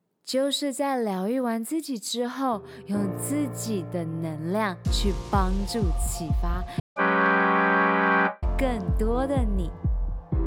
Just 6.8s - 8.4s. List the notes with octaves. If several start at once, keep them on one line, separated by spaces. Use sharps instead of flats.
F#3 G#3 C#4 G4 B4 G5